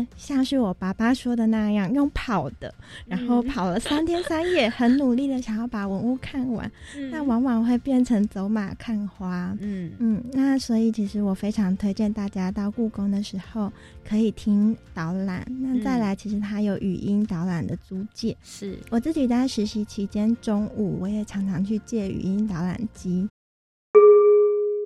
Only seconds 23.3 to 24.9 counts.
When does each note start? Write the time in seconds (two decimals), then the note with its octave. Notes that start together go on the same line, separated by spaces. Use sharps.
23.95 G#4